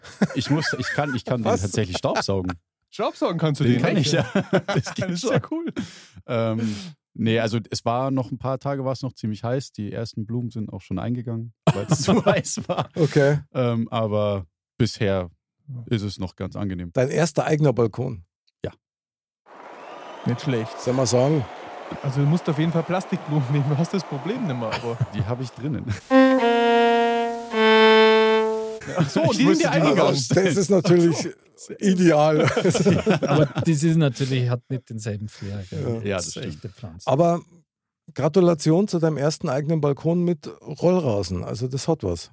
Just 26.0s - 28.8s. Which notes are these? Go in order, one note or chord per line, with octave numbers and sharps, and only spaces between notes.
C4
A#3
A3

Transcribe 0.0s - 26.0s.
ich muss, ich kann, ich kann den tatsächlich staubsaugen. Staubsaugen kannst du Den den. kann ich, ja. Das Das ist schon. sehr cool. Ähm, nee, also es war noch ein paar Tage, war es noch ziemlich heiß. Die ersten Blumen sind auch schon eingegangen, weil es zu heiß war. Okay. Ähm, aber bisher ist es noch ganz angenehm. Dein erster eigener Balkon. Nicht schlecht. Soll man sagen? Also du musst auf jeden Fall Plastikblumen nehmen. Du hast das Problem nicht mehr. Aber Die habe ich drinnen.